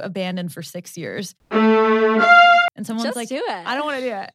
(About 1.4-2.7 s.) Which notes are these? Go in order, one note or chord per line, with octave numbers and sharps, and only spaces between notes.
A3
F5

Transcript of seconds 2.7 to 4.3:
And someone's just like, do it. I don't want to do it.